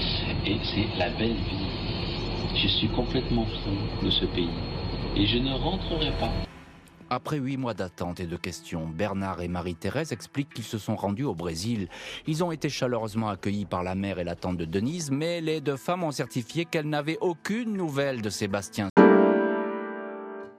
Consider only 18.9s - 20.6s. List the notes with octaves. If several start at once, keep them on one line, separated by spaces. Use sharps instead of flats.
G3 A3 A#3 D4 E4 A#4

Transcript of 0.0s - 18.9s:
Et c'est la belle vie. Je suis complètement fou de ce pays. Et je ne rentrerai pas. Après huit mois d'attente et de questions, Bernard et Marie-Thérèse expliquent qu'ils se sont rendus au Brésil. Ils ont été chaleureusement accueillis par la mère et la tante de Denise, mais les deux femmes ont certifié qu'elles n'avaient aucune nouvelle de Sébastien.